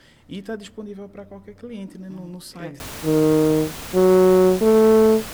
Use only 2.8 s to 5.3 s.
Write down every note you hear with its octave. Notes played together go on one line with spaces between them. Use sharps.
D#3
F#3
A3